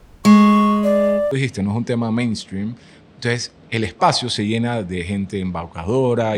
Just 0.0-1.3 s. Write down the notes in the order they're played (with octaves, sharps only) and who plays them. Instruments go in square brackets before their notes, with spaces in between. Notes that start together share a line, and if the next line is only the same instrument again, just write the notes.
[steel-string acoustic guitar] G#3 [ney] C#6
[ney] D5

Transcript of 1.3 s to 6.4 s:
dijiste, no es un tema mainstream, entonces el espacio se llena de gente embaucadora